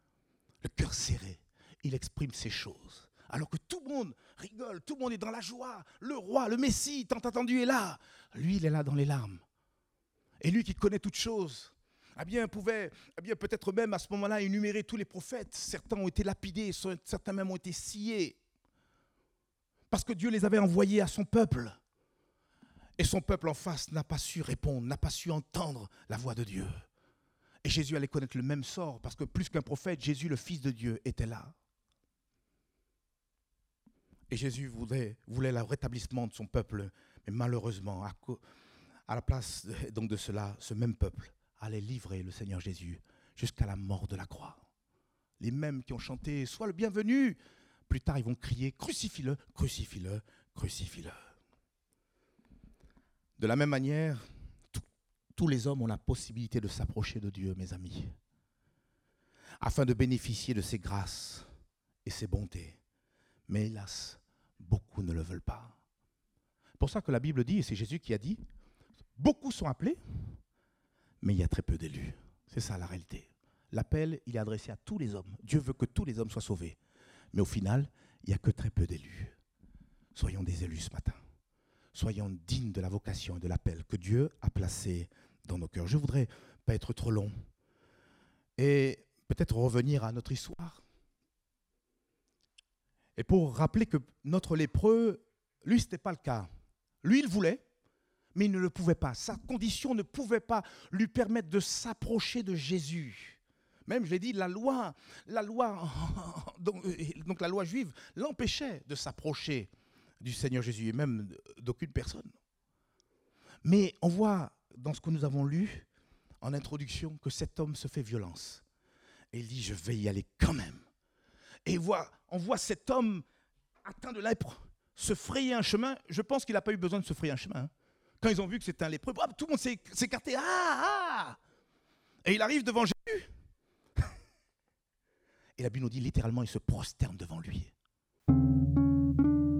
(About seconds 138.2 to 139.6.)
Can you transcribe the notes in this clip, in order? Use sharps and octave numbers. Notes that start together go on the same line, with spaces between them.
D#2 C#3 C4
C#4
C#4
D4